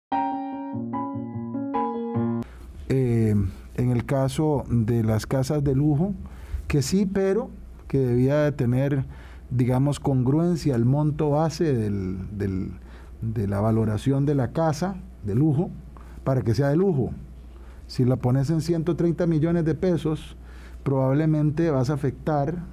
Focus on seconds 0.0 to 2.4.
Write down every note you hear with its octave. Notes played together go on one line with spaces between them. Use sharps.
C#4 G5 A#5
C#4
C#4
A#2
C#4 G#5 B5
A#2
A#2
C#4
A#3 G#5 B5
A#3
A#2